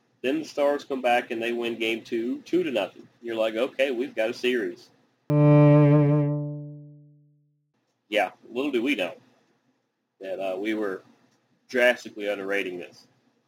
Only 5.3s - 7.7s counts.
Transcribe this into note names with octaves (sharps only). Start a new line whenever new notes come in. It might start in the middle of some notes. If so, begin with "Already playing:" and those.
Already playing: D3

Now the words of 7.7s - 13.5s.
Yeah, little do we know that uh, we were drastically underrating this.